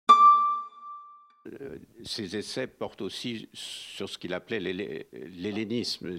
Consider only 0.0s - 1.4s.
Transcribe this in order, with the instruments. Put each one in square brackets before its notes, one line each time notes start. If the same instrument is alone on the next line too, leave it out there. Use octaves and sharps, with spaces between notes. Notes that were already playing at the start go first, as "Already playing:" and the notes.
[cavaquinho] D6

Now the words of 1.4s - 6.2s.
euh, ces essais portent aussi sur ce qu'il appelait l'hellénisme,